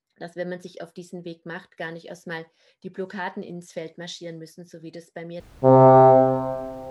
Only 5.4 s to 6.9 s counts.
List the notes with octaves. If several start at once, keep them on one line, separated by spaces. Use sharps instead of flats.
C3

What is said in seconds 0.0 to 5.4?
dass wenn man sich auf diesen Weg macht, gar nicht erstmal die Blockaden ins Feld marschieren müssen, so wie das bei mir